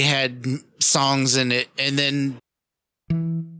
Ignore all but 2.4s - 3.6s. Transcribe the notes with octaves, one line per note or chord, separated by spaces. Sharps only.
E3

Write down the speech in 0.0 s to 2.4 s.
had songs in it, and then